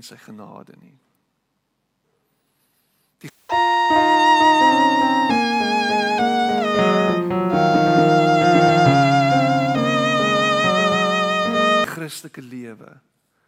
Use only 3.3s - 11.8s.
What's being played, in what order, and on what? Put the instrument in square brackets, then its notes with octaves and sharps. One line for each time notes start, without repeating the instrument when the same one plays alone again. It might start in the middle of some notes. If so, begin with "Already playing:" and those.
[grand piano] F4 [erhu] A#5
[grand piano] D#4
F4
D#4
C4
C#4
C4
[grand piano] A#3 [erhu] G#5
[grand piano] G#3
G#3
[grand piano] A#3 [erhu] F#5
[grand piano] G#3
[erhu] D#5
[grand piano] G#3
F#3
F3
F#3
[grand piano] D#3 [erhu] F5
[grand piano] D#3
F3
D#3
F3
D#3
F3
C#3
C4
[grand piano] A#3 [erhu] D#5
[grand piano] G#3
F#3
G#3
F#3
A#3
[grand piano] G#3 [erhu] D#5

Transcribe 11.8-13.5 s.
Christelike lewe